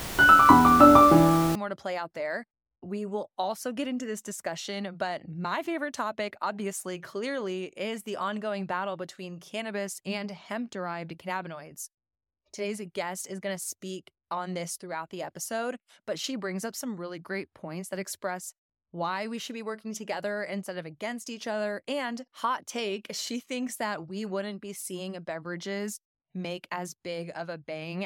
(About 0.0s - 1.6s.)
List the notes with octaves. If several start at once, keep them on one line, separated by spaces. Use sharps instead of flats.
F#6
E6
D6
E2 B5
D6
D4 E6
D6
E3